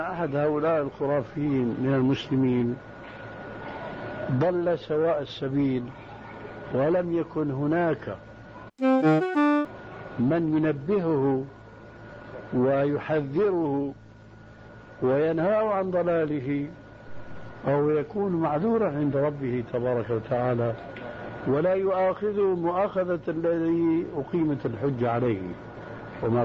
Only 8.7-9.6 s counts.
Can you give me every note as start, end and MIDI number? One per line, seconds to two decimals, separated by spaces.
8.82 8.98 60
9.03 9.18 51
9.20 9.33 66
9.35 9.61 62